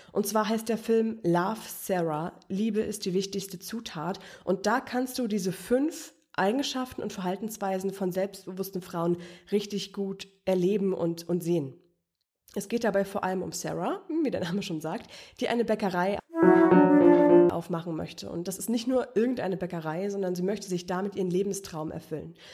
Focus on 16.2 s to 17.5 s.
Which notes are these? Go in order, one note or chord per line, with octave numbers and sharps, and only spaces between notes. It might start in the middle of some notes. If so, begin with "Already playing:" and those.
E4
F#3 F#4
F#4
F#3 D4
D4
F3 D4
D4
F3 D4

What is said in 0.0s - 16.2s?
Und zwar heißt der Film Love Sarah, Liebe ist die wichtigste Zutat. Und da kannst du diese fünf Eigenschaften und Verhaltensweisen von selbstbewussten Frauen richtig gut erleben und, und sehen. Es geht dabei vor allem um Sarah, wie der Name schon sagt, die eine Bäckerei